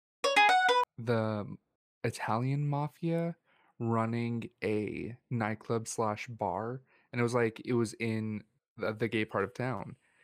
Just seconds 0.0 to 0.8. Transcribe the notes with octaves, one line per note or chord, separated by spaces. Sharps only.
C#5
G#4
F#5
B4